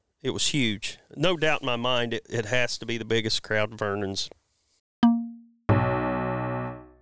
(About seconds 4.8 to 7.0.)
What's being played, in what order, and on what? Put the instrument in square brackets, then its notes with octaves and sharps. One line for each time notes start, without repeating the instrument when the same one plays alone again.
[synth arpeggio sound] A#3
[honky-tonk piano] B1 [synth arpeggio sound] G#2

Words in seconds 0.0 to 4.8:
it was huge. No doubt in my mind, it, it has to be the biggest crowd Vernon's